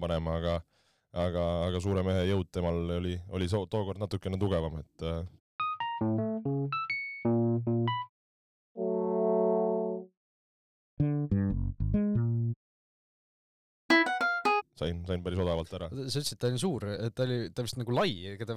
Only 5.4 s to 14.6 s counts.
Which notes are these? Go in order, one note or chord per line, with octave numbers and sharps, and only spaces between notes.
D#6
A#5
A2
A3
C#3
E6
C#7
A#2
A#2
B5
F#3 A3
D3
G2
F#1
G#1
G#3
A#2
E4
F#5
F5
G#4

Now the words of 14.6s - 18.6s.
sain, sain päris odavalt ära. sa ütlesid, et ta oli suur, et ta oli, ta vist nagu lai, ega ta